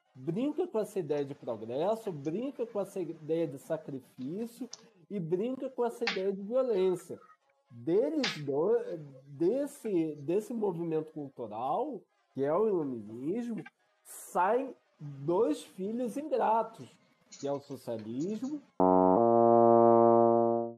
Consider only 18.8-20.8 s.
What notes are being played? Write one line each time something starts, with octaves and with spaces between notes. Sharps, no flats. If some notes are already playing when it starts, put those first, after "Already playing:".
Already playing: F#2
A#2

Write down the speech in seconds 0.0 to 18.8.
brinca com essa ideia de progresso, brinca com essa ideia de sacrifício e brinca com essa ideia de violência. Deles do, desse, desse movimento cultural, que é o iluminismo, saem dois filhos ingratos, que é o socialismo